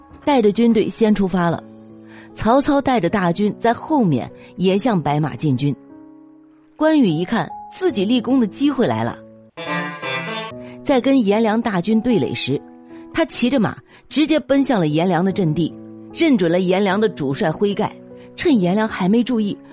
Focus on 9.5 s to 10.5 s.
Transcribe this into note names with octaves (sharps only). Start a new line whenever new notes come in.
E3
D3 F3
C3 E3
A3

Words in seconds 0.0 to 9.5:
带着军队先出发了。曹操带着大军在后面也向白马进军，关羽一看自己立功的机会来了，